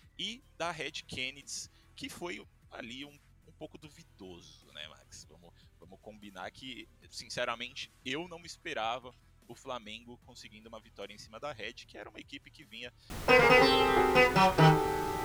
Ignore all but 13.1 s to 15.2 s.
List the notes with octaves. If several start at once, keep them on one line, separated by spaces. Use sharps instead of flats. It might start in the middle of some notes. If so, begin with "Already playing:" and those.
B3 A#4 C5
A#3 G#4 A#4
B3
C4 G4 A4
A4
G#4
G4
F#4 G#4
B3
F#3
D#3 G4 A4